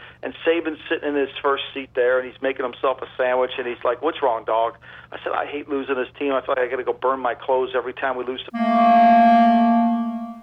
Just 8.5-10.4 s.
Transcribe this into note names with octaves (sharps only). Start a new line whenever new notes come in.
A3 A#3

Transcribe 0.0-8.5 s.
and Saban's sitting in his first seat there, and he's making himself a sandwich, and he's like, "What's wrong, dog?" I said, "I hate losing this team. I feel like I got to go burn my clothes every time we lose to